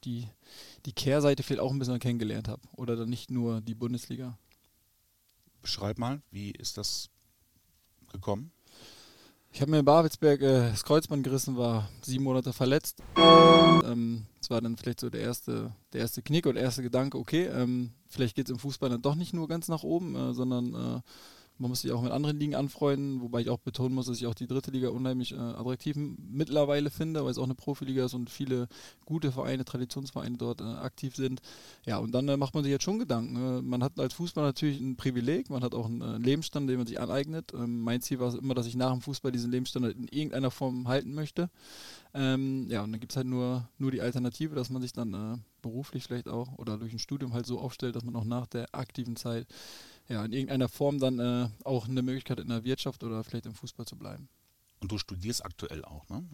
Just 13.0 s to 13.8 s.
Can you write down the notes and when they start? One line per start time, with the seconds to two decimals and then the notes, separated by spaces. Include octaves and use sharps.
13.18 E2 E3 F#3 E4 C#6